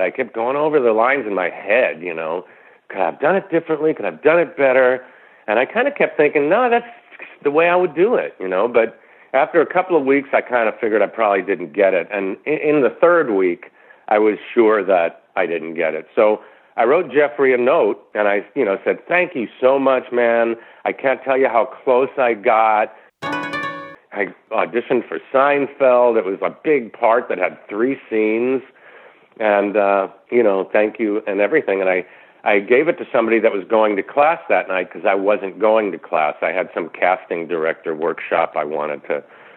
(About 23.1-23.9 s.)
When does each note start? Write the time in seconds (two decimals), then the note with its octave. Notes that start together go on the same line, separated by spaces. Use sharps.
23.22 E3 B3 D4 C#5
23.32 B4
23.43 C#5
23.53 D5
23.63 C#5